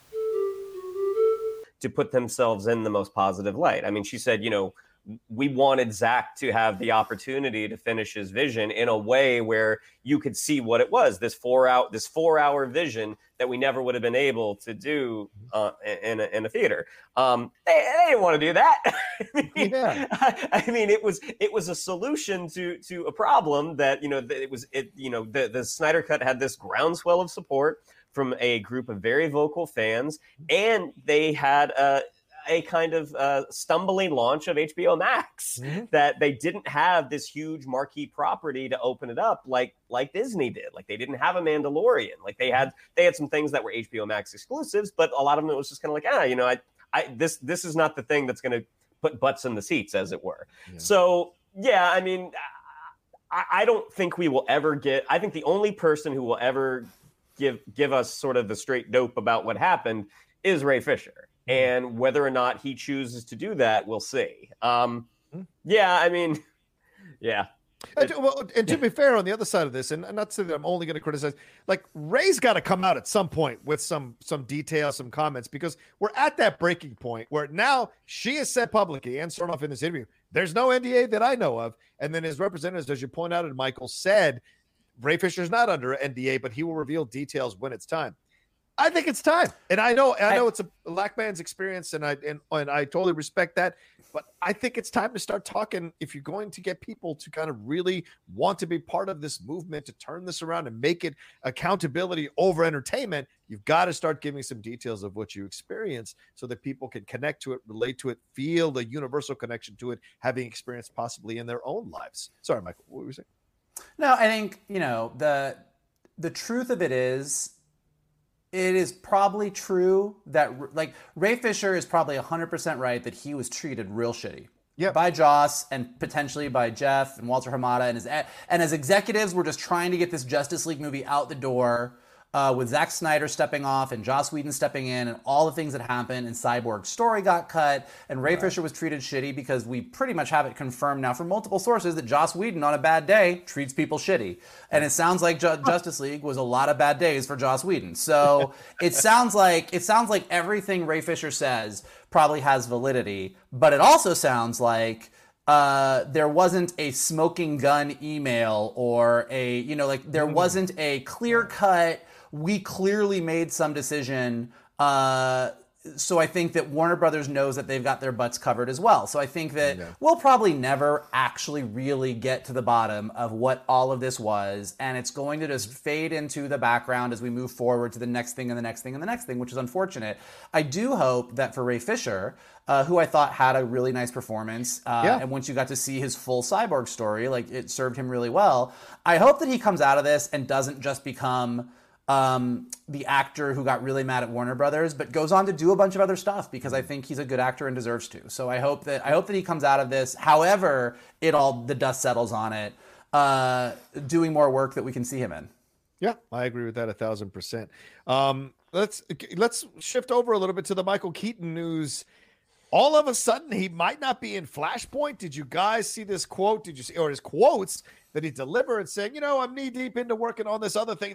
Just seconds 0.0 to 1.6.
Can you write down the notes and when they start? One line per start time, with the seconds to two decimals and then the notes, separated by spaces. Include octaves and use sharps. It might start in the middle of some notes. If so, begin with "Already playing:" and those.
0.11 A4
0.32 G4
0.73 F#4
0.93 G4
1.14 A4